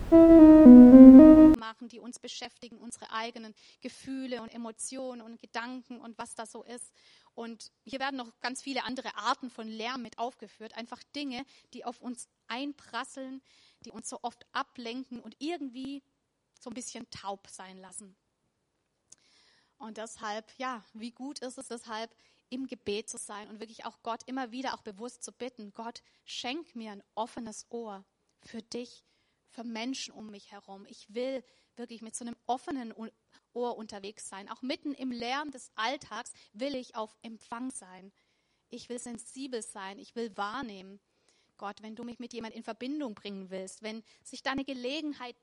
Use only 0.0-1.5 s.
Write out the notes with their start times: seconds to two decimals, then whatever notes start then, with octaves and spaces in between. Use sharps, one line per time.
0.12 E4
0.28 E4
0.39 D#4
0.66 B3
0.92 C4
1.13 C4
1.19 D#4
1.36 D#4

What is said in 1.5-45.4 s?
machen, die uns beschäftigen, unsere eigenen Gefühle und Emotionen und Gedanken und was da so ist. Und hier werden noch ganz viele andere Arten von Lärm mit aufgeführt, einfach Dinge, die auf uns einprasseln, die uns so oft ablenken und irgendwie so ein bisschen taub sein lassen. Und deshalb, ja, wie gut ist es deshalb, im Gebet zu sein und wirklich auch Gott immer wieder auch bewusst zu bitten, Gott, schenk mir ein offenes Ohr für dich, für Menschen um mich herum. Ich will wirklich mit so einem offenen Ohr unterwegs sein. Auch mitten im Lärm des Alltags will ich auf Empfang sein. Ich will sensibel sein. Ich will wahrnehmen. Gott, wenn du mich mit jemand in Verbindung bringen willst, wenn sich da eine Gelegenheit